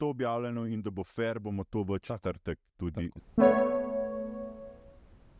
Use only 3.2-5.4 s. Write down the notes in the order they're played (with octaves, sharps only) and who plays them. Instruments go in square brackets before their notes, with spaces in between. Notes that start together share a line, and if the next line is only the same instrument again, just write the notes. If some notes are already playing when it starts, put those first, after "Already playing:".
[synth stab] A3 B3 C#5